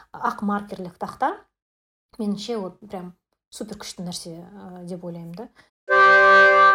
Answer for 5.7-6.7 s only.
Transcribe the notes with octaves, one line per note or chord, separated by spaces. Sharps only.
G4 C5 D5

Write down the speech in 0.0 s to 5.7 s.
ақ маркерлік тақта меніңше вот прям супер күшті нәрсе ә, деп ойлаймын да.